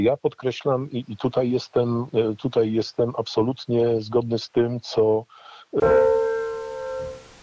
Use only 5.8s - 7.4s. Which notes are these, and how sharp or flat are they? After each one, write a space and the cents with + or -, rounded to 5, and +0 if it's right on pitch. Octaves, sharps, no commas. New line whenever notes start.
A4 +40 C5 +0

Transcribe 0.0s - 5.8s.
ja podkreślam i, i tutaj, jestem, tutaj jestem absolutnie zgodny z tym, co